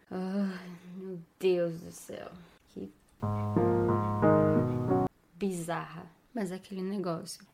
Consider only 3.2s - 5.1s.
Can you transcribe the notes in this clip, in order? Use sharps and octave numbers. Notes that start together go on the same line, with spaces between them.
G#2
F3 A#3
G#2
D#3 G#3 D#4
B2
F#3 C#4 F#4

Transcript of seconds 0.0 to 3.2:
Ai, meu Deus do céu, que